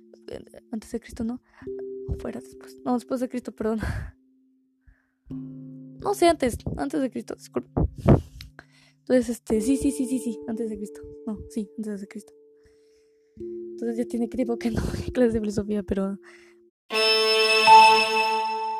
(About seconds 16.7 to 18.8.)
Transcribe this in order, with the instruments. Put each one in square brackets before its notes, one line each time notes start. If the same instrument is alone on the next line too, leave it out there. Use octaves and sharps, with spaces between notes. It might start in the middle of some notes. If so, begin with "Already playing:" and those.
[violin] A3 E6
[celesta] A5